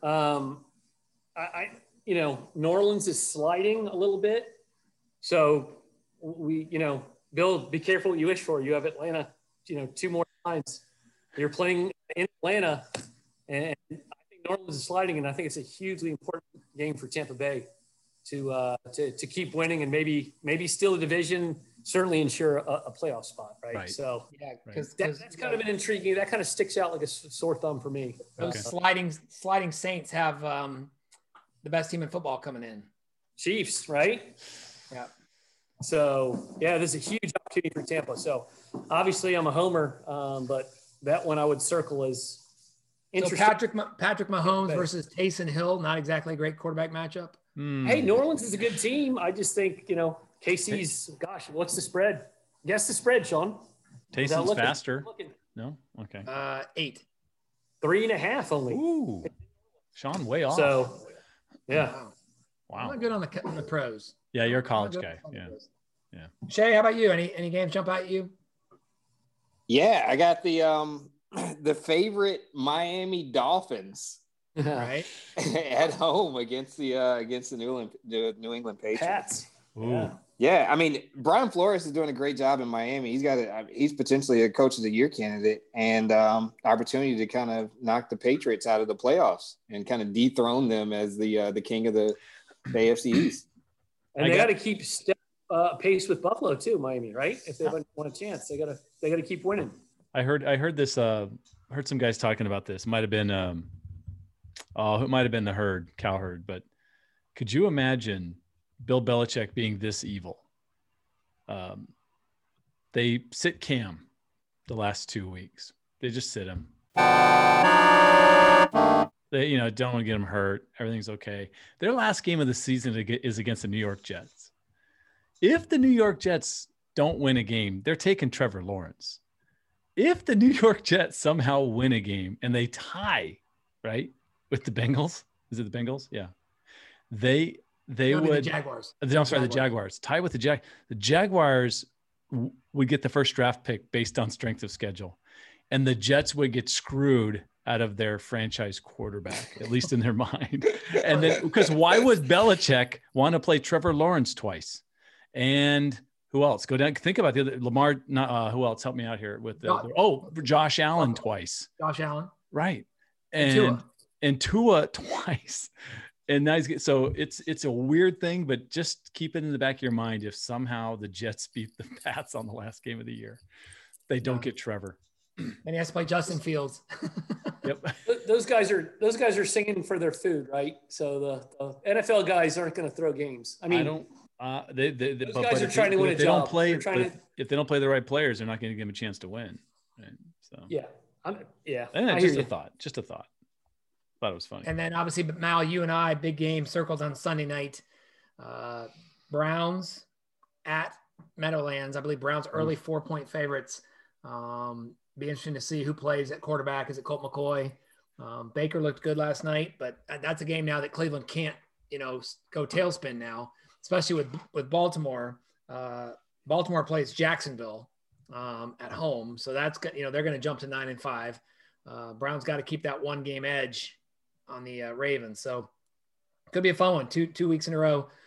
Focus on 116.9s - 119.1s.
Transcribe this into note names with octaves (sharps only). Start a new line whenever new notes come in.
B2 D3 F3 F#5 G5 A5
F3 F#3 D4 D#4 C#5 D5
G2 D#3 A3 A#3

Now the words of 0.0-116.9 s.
Um, I, I, you know, New Orleans is sliding a little bit, so we, you know, Bill, be careful what you wish for. You have Atlanta, you know, two more times. You're playing in Atlanta, and I think New Orleans is sliding, and I think it's a hugely important game for Tampa Bay to uh, to to keep winning and maybe maybe steal the division. Certainly ensure a, a playoff spot, right? Right. So Yeah, Right. because that, that's kind of an intriguing. That kind of sticks out like a sore thumb for me. Those Okay. sliding sliding Saints have um, the best team in football coming in. Chiefs, right? Yeah. So yeah, this is a huge opportunity for Tampa. So obviously I'm a homer, um, but that one I would circle as So interesting. Patrick Patrick Mahomes Okay. versus Taysom Hill, not exactly a great quarterback matchup. Hmm. hey, New Orleans is a good team. I just think you know KC's. Gosh, what's the spread? Guess the spread, Sean. Without Taysom's looking. faster. Looking. No, okay. Uh, eight. Three and a half only. Ooh, Sean, way off. So yeah, Wow. I'm not good on the on the pros. Yeah, you're a I'm not college guy. Yeah. pros. Yeah. Shay, how about you? Any any games jump out at you? Yeah, I got the um the favorite Miami Dolphins Right. at home against the uh against the New England the New England Patriots. Yeah. Yeah, I mean Brian Flores is doing a great job in Miami. He's got a he's potentially a coach of the year candidate and um opportunity to kind of knock the Patriots out of the playoffs and kind of dethrone them as the uh, the king of the, the AFC East. And I they got- got to keep step uh, pace with Buffalo too, Miami, right? If they want a chance, they gotta they gotta keep winning. I heard I heard this uh heard some guys talking about this. Might have been um Oh, it might have been the herd, Cowherd, but could you imagine Bill Belichick being this evil? Um, they sit Cam the last two weeks. They just sit him.